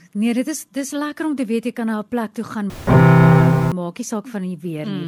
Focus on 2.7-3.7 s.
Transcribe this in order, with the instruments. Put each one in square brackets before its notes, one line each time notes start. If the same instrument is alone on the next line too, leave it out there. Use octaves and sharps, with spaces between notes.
[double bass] C3 E3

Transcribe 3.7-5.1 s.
maak nie saak van die weer nie, mm.